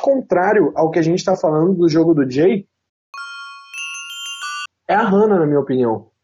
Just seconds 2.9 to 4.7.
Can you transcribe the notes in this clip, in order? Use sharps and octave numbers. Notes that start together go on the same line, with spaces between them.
C#6 F6
E7
F7
F7
G7
F7
D6 F#6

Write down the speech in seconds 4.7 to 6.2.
é a Hannah, na minha opinião.